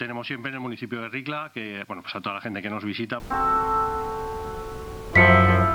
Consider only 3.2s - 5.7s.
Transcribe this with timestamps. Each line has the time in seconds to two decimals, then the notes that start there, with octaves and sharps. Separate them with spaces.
3.30 C4 F#4 A4
5.15 F#2 F3 E4 E5 F5 B6 C#7